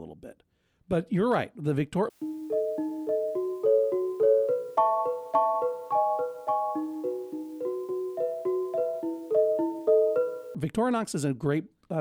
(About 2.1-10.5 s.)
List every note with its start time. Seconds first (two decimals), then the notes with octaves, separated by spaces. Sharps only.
2.22 D#4
2.50 A4 D#5
2.78 D#4
3.07 A4 D#5
3.35 F#4
3.63 A4 C#5
3.92 F#4
4.20 A4 C#5
4.49 B4
4.77 E5 A5 C#6
5.05 B4
5.34 E5 A5 C#6
5.62 B4
5.91 D#5 G#5 C#6
6.19 B4
6.47 D#5 G#5 C#6
6.75 D#4
7.04 F#4 B4
7.32 D#4
7.61 F#4 B4
7.89 F#4
8.17 B4 E5
8.45 F#4
8.74 B4 E5
9.03 E4
9.31 A4 D#5
9.59 E4
9.87 A4 D#5
10.16 B4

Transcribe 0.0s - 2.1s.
little bit. But you're right. The Victor-